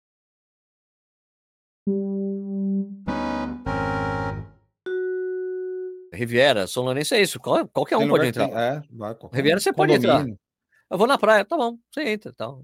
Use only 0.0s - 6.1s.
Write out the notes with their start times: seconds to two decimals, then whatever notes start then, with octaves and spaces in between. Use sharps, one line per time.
1.87 G3
3.07 D2 G3 B3 C#4 D#4 B4
3.66 G#1 F2 C4 C#4 A#4
4.86 F#4